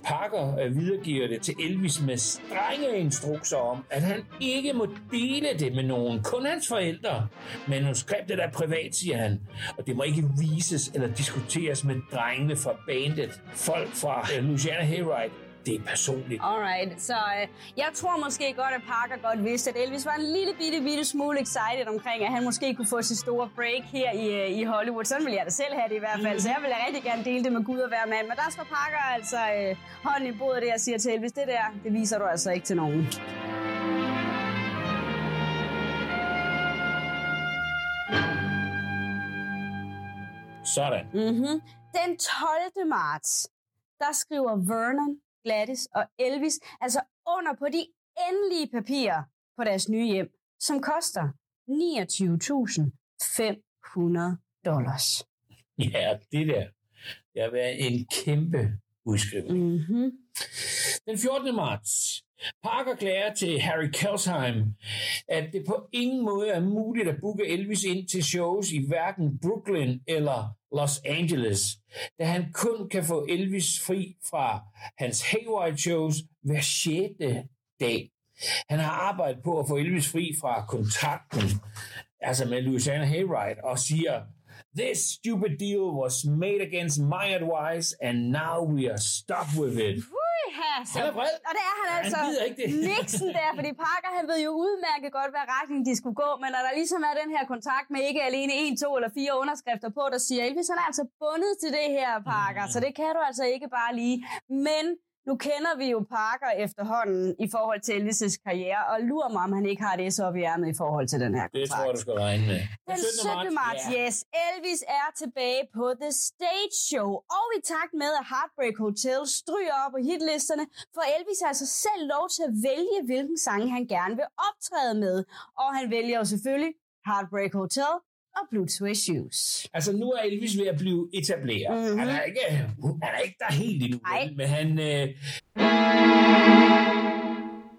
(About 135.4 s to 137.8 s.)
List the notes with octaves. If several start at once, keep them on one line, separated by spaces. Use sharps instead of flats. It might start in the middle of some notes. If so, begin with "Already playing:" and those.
A3 A#3 E4 G#4